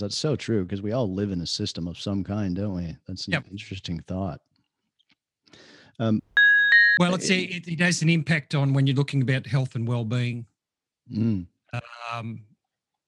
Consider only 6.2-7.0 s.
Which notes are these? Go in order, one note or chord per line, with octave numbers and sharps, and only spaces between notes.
G#6
A#6